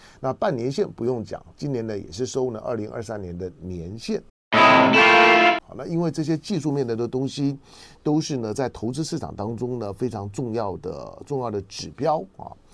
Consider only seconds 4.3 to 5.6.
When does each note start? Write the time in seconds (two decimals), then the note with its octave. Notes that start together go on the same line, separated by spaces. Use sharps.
4.54 A2 C3 E4 A4 D#5
4.94 A3 A#3 E4 F4 G5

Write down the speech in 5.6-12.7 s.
好，那因为这些技术面的的东西，都是呢在投资市场当中呢非常重要的重要的指标啊。